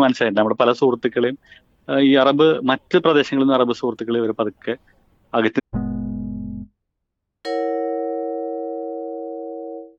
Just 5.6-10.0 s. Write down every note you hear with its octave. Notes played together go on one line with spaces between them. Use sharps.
F#1 A#2 G#3 B3
E4 A#4 C#5 F#5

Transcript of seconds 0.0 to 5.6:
മനസ്സിലായിട്ടുണ്ട് നമ്മുടെ പല സുഹൃത്തുക്കളെയും ഈ അറബ് മറ്റ് പ്രദേശങ്ങളിൽ നിന്ന് അറബ് സുഹൃത്തുക്കളെ ഇവർ പതുക്കെ അകറ്റി